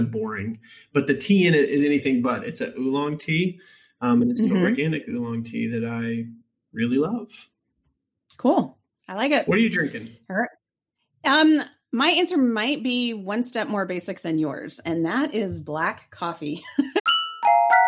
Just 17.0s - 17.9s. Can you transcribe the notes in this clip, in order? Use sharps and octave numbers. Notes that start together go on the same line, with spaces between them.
E6 F6 F7 F#7
F5 G#5 A#5
F#5 A#5 F6 F#6 B6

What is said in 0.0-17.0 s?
of boring. But the tea in it is anything but. It's a oolong tea, um, and it's mm-hmm. an organic oolong tea that I really love. Cool, I like it. What are you drinking? All right. Um, my answer might be one step more basic than yours, and that is black coffee.